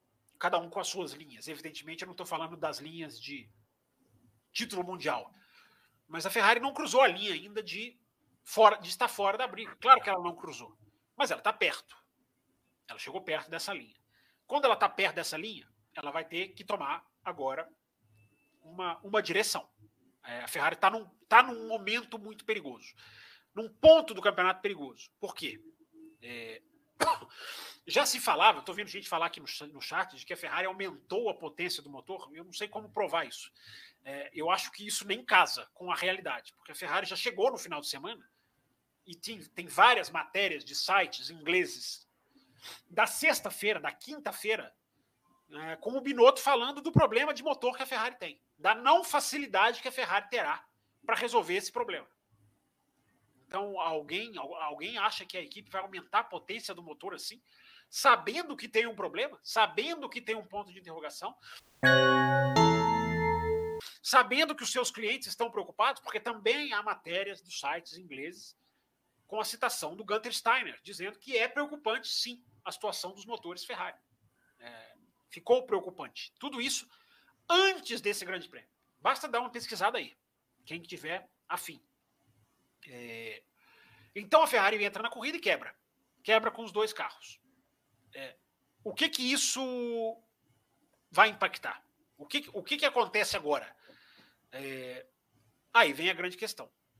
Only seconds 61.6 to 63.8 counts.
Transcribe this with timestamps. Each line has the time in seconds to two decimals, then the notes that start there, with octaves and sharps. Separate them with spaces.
61.83 C3 C#5 G#5 F#6 A#6
62.56 E2 A3 A4 A#5 A6 C7